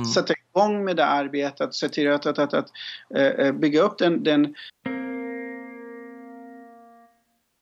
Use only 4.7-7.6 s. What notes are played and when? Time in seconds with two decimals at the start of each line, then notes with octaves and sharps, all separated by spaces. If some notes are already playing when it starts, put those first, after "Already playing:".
4.86 A#3 C4 A#4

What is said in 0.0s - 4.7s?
Sätta igång med det arbetet, se till att, att, att, att äh, bygga upp den, den